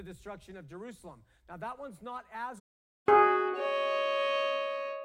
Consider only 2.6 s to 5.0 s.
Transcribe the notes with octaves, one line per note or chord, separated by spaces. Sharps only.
F#4 G#4
C#5 D#5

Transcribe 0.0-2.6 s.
destruction of Jerusalem. Now, that one's not as